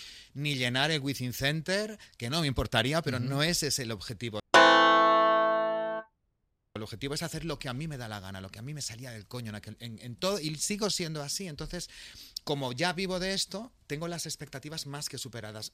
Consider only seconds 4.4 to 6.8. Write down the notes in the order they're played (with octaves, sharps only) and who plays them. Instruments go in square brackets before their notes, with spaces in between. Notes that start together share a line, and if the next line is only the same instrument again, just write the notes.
[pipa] E3 A3 C4